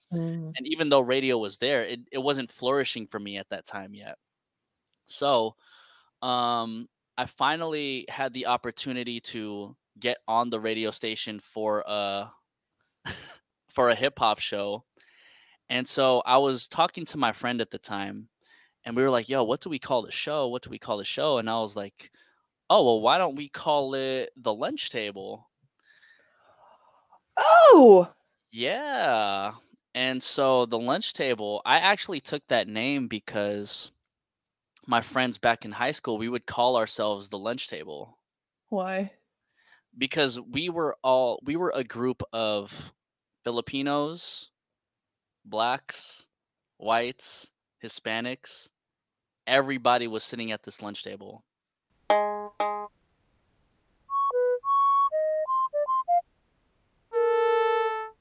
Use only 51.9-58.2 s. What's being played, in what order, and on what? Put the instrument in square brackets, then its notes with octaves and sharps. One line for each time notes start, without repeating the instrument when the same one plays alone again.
[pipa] G#3
G#3
[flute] C#6
B4
C#6
D#5
C6
D5
C6
F5
[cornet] A4 [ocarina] A#4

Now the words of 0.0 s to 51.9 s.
Mm. And even though radio was there, it, it wasn't flourishing for me at that time yet. So um I finally had the opportunity to get on the radio station for a for a hip hop show. And so I was talking to my friend at the time and we were like, "Yo, what do we call the show? What do we call the show?" And I was like, "Oh, well, why don't we call it the lunch table?" Oh. Yeah. And so the lunch table, I actually took that name because my friends back in high school, we would call ourselves the lunch table Why? because we were all we were a group of Filipinos, blacks, whites, Hispanics. Everybody was sitting at this lunch table.